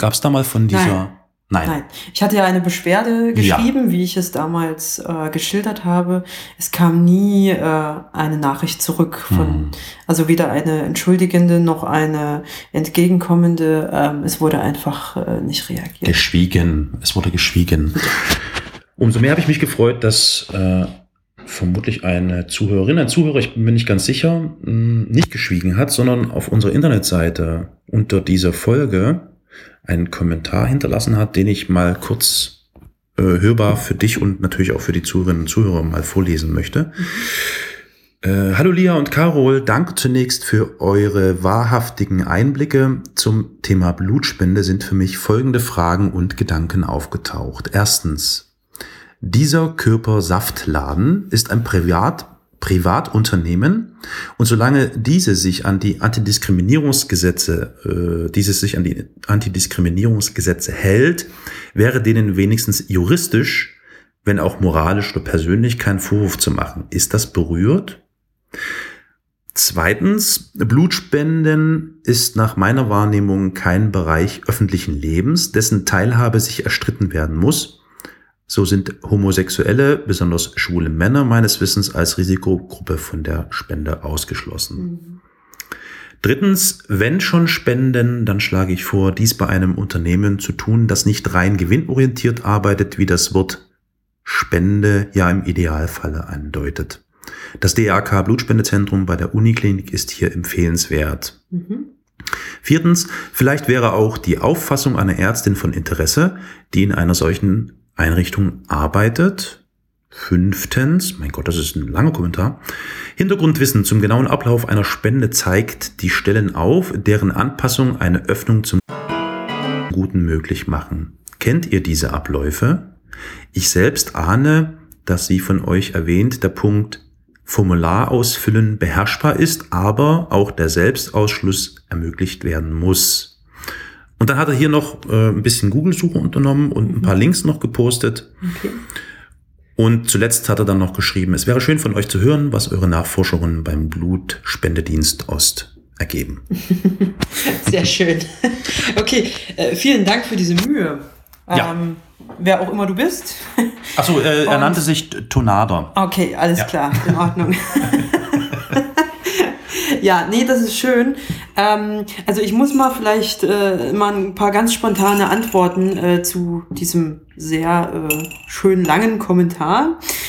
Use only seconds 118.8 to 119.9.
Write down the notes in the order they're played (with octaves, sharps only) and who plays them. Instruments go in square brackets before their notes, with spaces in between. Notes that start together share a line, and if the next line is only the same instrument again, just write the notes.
[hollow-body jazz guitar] D3 G3 G#3
[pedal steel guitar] F#3 A#3 B4 [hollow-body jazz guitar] E4 G#4 A#4
[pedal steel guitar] D3 B5 [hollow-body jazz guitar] G#3 A#3 B3
[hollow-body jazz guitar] G#3 C4 D4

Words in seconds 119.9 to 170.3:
Guten möglich machen. Kennt ihr diese Abläufe? Ich selbst ahne, dass sie von euch erwähnt, der Punkt Formular ausfüllen beherrschbar ist, aber auch der Selbstausschluss ermöglicht werden muss. Und dann hat er hier noch äh, ein bisschen Google-Suche unternommen und ein paar. Links noch gepostet. Okay. Und zuletzt hat er dann noch geschrieben, es wäre schön von euch zu hören, was eure Nachforschungen beim Blutspendedienst Ost ergeben. Sehr schön. Okay, äh, vielen Dank für diese Mühe. Ja. Ähm, wer auch immer du bist. Achso, äh, er nannte sich Tonada. Okay, alles ja. klar, in Ordnung. ja, nee, das ist schön. Ähm, also ich muss mal vielleicht äh, mal ein paar ganz spontane Antworten äh, zu diesem sehr äh, schön langen Kommentar.